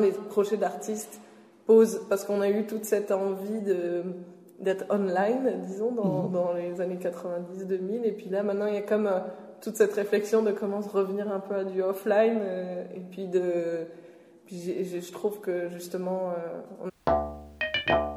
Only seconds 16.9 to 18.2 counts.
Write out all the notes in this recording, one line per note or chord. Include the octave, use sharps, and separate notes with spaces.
D2 D3
D#5
D5
D2 D3 D#5